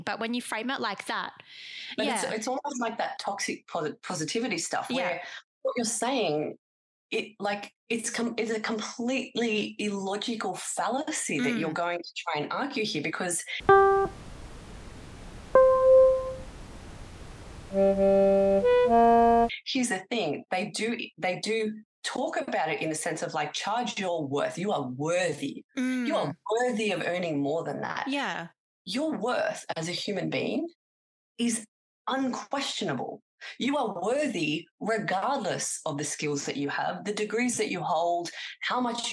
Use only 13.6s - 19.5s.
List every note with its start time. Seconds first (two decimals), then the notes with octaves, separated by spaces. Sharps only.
13.69 G4
15.55 C5
17.72 G3
17.93 G3
18.63 B4
18.87 A#3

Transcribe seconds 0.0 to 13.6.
but when you frame it like that, but yeah, it's, it's almost like that toxic positivity stuff where yeah. what you're saying it like it's com- it's a completely illogical fallacy that you're mm. going to try and argue here because